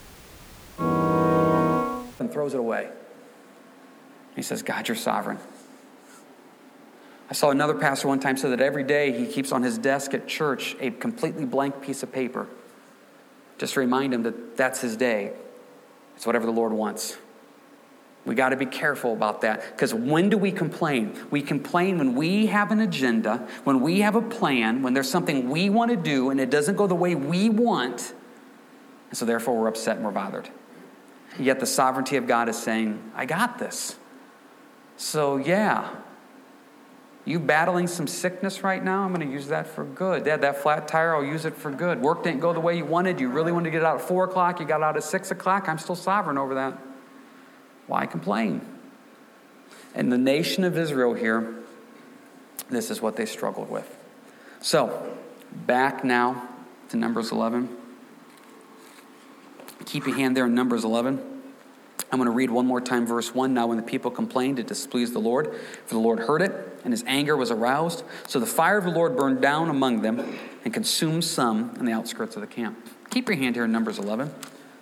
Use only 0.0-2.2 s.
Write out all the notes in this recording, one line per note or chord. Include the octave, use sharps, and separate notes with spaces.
E2 G2 E3 B3 C#4 D#4 A#4 B4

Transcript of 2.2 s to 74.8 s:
and throws it away. He says, God, you're sovereign. I saw another pastor one time say that every day he keeps on his desk at church a completely blank piece of paper just to remind him that that's his day. It's whatever the Lord wants. We got to be careful about that because when do we complain? We complain when we have an agenda, when we have a plan, when there's something we want to do and it doesn't go the way we want. And so therefore we're upset and we're bothered. Yet the sovereignty of God is saying, I got this. So, yeah, you battling some sickness right now? I'm going to use that for good. Dad, that flat tire, I'll use it for good. Work didn't go the way you wanted. You really wanted to get out at 4 o'clock. You got out at 6 o'clock. I'm still sovereign over that. Why complain? And the nation of Israel here, this is what they struggled with. So, back now to Numbers 11. Keep your hand there in Numbers 11. I'm going to read one more time verse 1. Now, when the people complained, it displeased the Lord, for the Lord heard it, and his anger was aroused. So the fire of the Lord burned down among them and consumed some in the outskirts of the camp. Keep your hand here in Numbers 11.